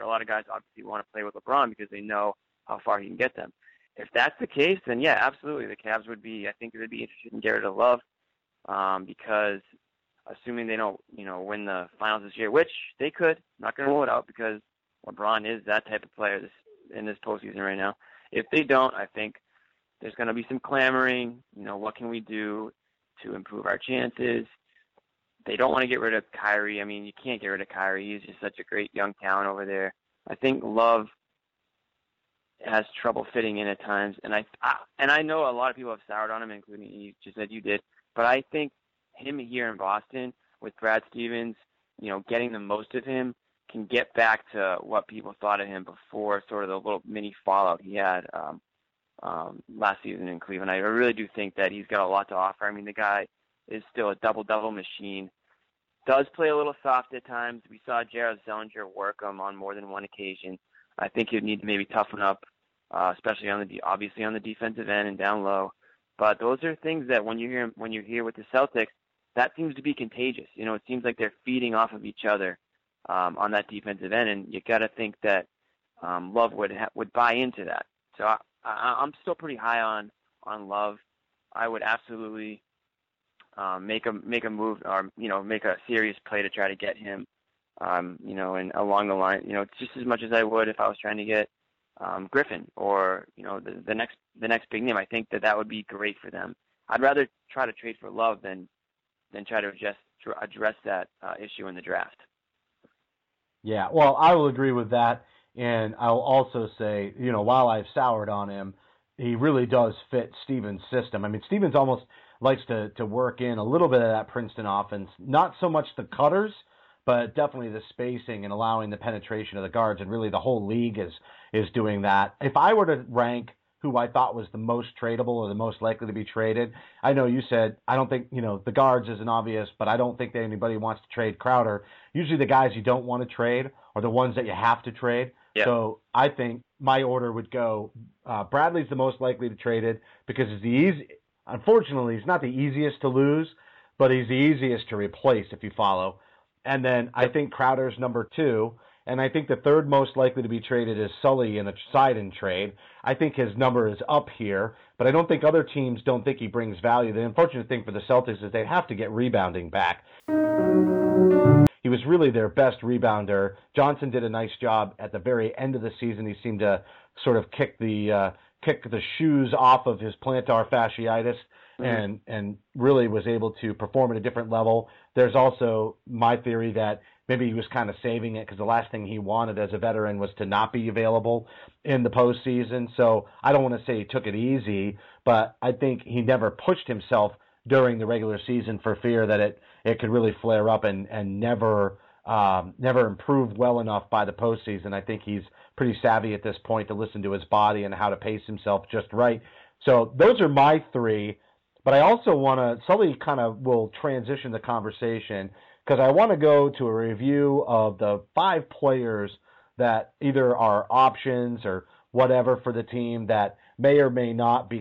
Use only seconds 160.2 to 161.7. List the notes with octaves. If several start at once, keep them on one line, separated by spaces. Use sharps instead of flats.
D#4
D#4
F#3
F#3
D#4
F#3
F#3
D4
D3